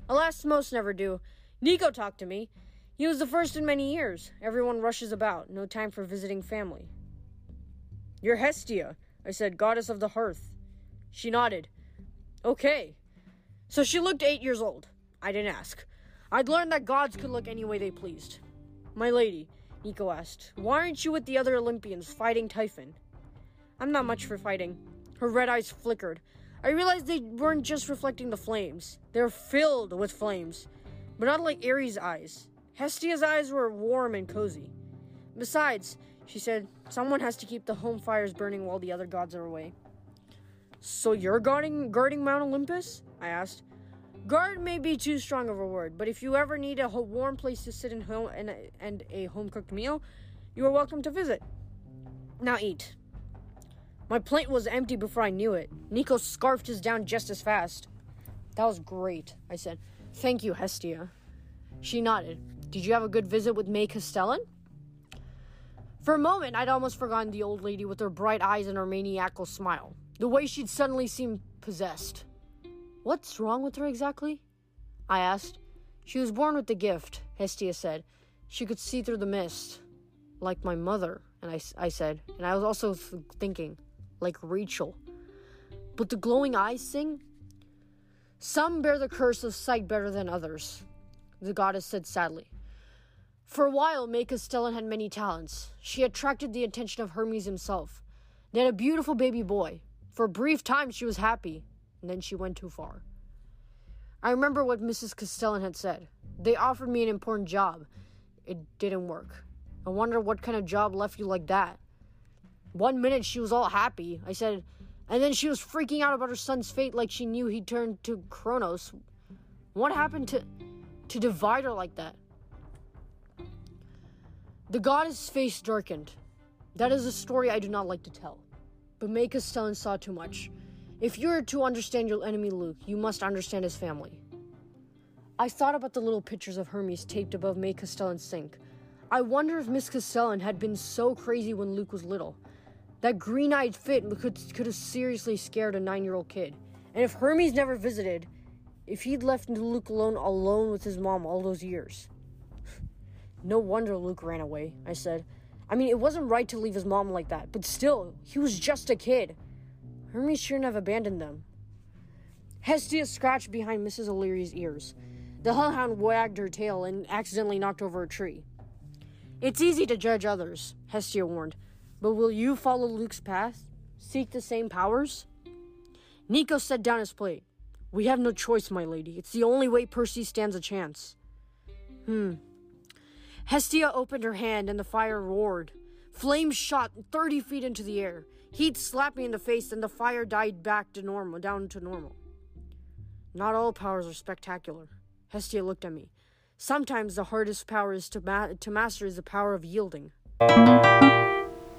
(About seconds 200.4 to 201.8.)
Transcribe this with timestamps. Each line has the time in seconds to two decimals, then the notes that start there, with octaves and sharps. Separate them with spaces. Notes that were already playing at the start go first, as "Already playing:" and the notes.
Already playing: A#2
200.49 E4
200.57 A#3
200.66 A#2 B3
200.84 G4
201.01 C#4 G4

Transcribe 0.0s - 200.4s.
Alas, most never do. Nico talked to me. He was the first in many years. Everyone rushes about, no time for visiting family. You're Hestia, I said, goddess of the hearth. She nodded. Okay. So she looked eight years old. I didn't ask. I'd learned that gods could look any way they pleased. My lady, Nico asked, why aren't you with the other Olympians fighting Typhon? I'm not much for fighting. Her red eyes flickered. I realized they weren't just reflecting the flames, they're filled with flames, but not like Ares' eyes. Hestia's eyes were warm and cozy. Besides, she said, someone has to keep the home fires burning while the other gods are away. So you're guarding guarding Mount Olympus? I asked. Guard may be too strong of a word, but if you ever need a warm place to sit in home and, and a home cooked meal, you are welcome to visit. Now eat. My plate was empty before I knew it. Nico scarfed his down just as fast. That was great, I said. Thank you, Hestia. She nodded. Did you have a good visit with May Castellan? For a moment, I'd almost forgotten the old lady with her bright eyes and her maniacal smile. The way she'd suddenly seemed possessed. What's wrong with her exactly? I asked. She was born with the gift, Hestia said. She could see through the mist. Like my mother, and I, I said. And I was also th- thinking, like Rachel. But the glowing eyes thing? Some bear the curse of sight better than others, the goddess said sadly. For a while, May Castellan had many talents. She attracted the attention of Hermes himself. They had a beautiful baby boy. For a brief time, she was happy, and then she went too far. I remember what Mrs. Castellan had said. They offered me an important job. It didn't work. I wonder what kind of job left you like that. One minute she was all happy. I said, and then she was freaking out about her son's fate like she knew he'd turned to Kronos. What happened to to divide her like that? The goddess' face darkened. That is a story I do not like to tell. But May Castellan saw too much. If you are to understand your enemy Luke, you must understand his family. I thought about the little pictures of Hermes taped above May Castellan's sink. I wonder if Miss Castellan had been so crazy when Luke was little. That green eyed fit could, could have seriously scared a nine year old kid. And if Hermes never visited, if he'd left Luke alone alone with his mom all those years. no wonder Luke ran away, I said. I mean, it wasn't right to leave his mom like that, but still, he was just a kid. Hermes shouldn't have abandoned them. Hestia scratched behind Mrs. O'Leary's ears. The hellhound wagged her tail and accidentally knocked over a tree. It's easy to judge others, Hestia warned, but will you follow Luke's path? Seek the same powers? Nico set down his plate. We have no choice, my lady. It's the only way Percy stands a chance. Hmm. Hestia opened her hand and the fire roared. Flames shot 30 feet into the air. Heat slapped me in the face and the fire died back to normal, down to normal. Not all powers are spectacular. Hestia looked at me. Sometimes the hardest power is to, ma- to master is the power of yielding.